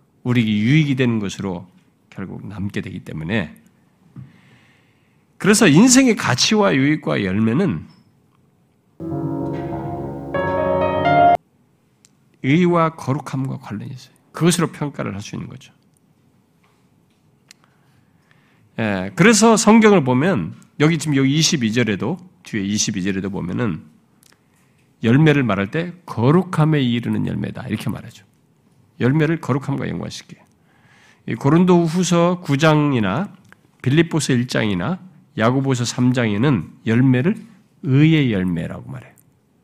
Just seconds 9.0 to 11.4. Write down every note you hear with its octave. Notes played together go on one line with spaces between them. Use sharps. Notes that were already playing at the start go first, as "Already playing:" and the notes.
Already playing: F#2 E3
C#3
C#2
C#2
C#2
F#2 C#5
D#5
F#2
D#5
D3
F5